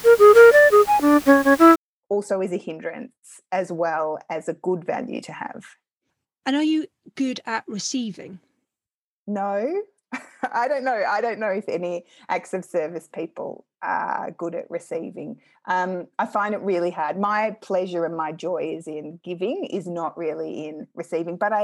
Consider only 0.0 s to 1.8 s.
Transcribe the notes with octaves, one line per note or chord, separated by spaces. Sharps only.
A#4
G#4
A#4
D5
G#4
G#5
D4
C#4
C#4
E4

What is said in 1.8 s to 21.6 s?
also is a hindrance as well as a good value to have. And are you good at receiving? No, I don't know. I don't know if any acts of service people are good at receiving. Um, I find it really hard. My pleasure and my joy is in giving, is not really in receiving, but I